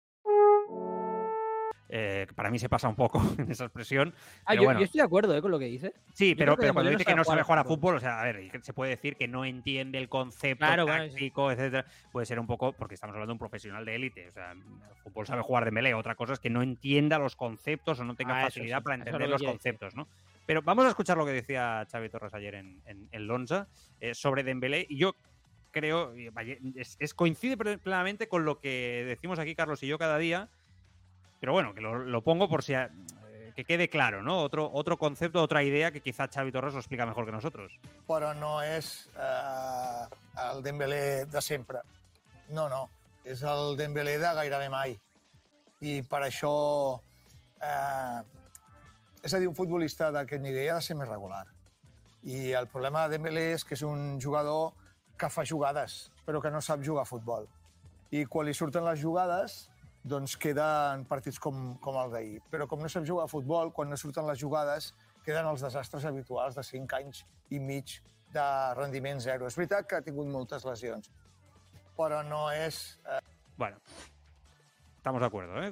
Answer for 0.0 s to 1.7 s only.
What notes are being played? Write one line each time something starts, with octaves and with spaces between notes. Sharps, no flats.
G#4
F#2 C#3 F#3 A3 A4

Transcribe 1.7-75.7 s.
Eh, para mí se pasa un poco en esa expresión. Ah, pero yo, bueno. yo estoy de acuerdo eh, con lo que dice. Sí, pero, pero cuando dice que no sabe jugar a fútbol, o sea, a ver, se puede decir que no entiende el concepto Claro, bueno, sí. táctico, etcétera. Puede ser un poco, porque estamos hablando de un profesional de élite. O sea, el fútbol sabe jugar Dembélé. Otra cosa es que no entienda los conceptos o no tenga Ah, facilidad sí, para entender lo los conceptos, ¿no? Pero vamos a escuchar lo que decía Xavi Torres ayer en, en, Lonza eh, sobre Dembélé. Y yo creo, y es, es coincide ple- plenamente con lo que decimos aquí Carlos y yo cada día. Pero bueno, que lo, pongo por si a- eh, que quede claro, ¿no? Otro, otro concepto, otra idea que quizá Xavi Torres lo explica mejor que nosotros. però no és eh, el Dembélé de sempre. No, no. És el Dembélé de gairebé mai. I per això... Eh, és a dir, un futbolista d'aquest nivell ha de ser més regular. I el problema de Dembélé és que és un jugador que fa jugades, però que no sap jugar a futbol. I quan li surten les jugades, doncs queden partits com, com el d'ahir. Però com no sap jugar a futbol, quan no surten les jugades, queden els desastres habituals de 5 anys i mig de rendiment zero. És veritat que ha tingut moltes lesions, però no és... Eh, Bueno, estamos de acuerdo, ¿eh?